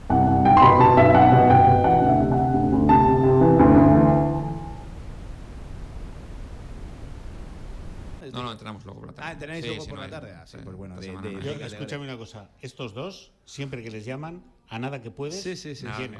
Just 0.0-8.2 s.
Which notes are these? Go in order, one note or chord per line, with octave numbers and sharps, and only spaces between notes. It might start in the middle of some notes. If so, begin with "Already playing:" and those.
C2 F#5
C2
B1 G5
C6
B2 B5
B2 A5
B1 E5
B1 F#5
B2
B2 G5
B2
E3 F#5
D2
E5
C3
F#5
C3
D2
D2
C3 A5
C3
C3
E3
D2
D2
E3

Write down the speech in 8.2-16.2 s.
no, no, entramos luego por la tarde. Ah, ¿entrenáis luego por la tarde? Ah, sí, pues bueno. escúchame una cosa, estos dos, siempre que les llaman, a nada que puedes. Sí, sí, sí.